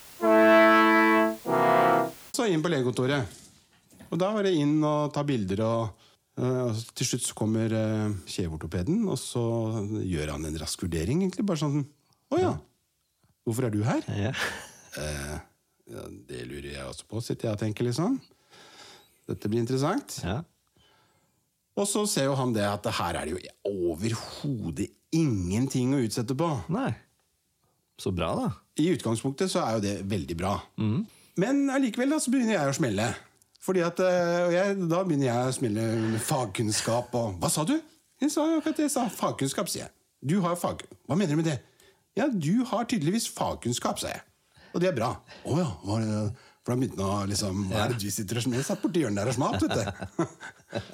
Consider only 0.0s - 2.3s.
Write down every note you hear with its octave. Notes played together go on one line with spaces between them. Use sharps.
A3 E4
C3 E3 F3 A#3 E4 F#4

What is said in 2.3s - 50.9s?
så inn på legekontoret. Og da var det inn og ta bilder, og, eh, og til slutt så kommer kjeveortopeden, og så gjør han en rask vurdering, egentlig. Bare sånn Å ja, hvorfor er du her? Ja. Eh, ja, det lurer jeg også på, sitter jeg og tenker liksom. Dette blir interessant. ja. Og så ser jo han det at her er det jo overhodet ingenting å utsette på. Nei. Så bra, da. I utgangspunktet så er jo det veldig bra. Men allikevel da, så begynner jeg å smelle. Fordi at, eh, jeg, Da begynner jeg å smelle med fagkunnskap og Hva sa du? Jeg sa akkurat det jeg sa. Fagkunnskap, sier jeg. Du har fag... Hva mener du med det? Ja, du har tydeligvis fagkunnskap, sa jeg. Og det er bra. Å ja. Var det, for da begynte han å liksom Hva er det du sitter og smeller? Satt borti hjørnet der og smalt, vet du.